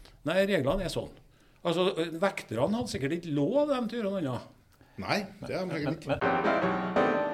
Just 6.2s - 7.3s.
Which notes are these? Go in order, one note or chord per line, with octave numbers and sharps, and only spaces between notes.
A#1 E2 D#3 C4 C#4 G4
G#3 C4 D#4 E4 D5 F5
B1 E3 G4 C#5
D#3 G#3 A3 B3 C4 D4
D4